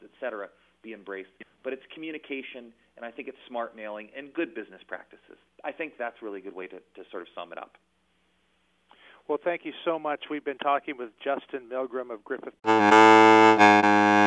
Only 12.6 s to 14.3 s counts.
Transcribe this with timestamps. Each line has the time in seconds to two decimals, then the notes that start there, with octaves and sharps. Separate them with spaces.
12.67 A2
12.80 G#2
12.91 A2
13.59 G#2
13.82 G#2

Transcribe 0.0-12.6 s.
et cetera, be embraced, but it's communication, and I think it's smart mailing and good business practices. I think that's a really good way to, to sort of sum it up. Well, thank you so much. We've been talking with Justin Milgram of Griffith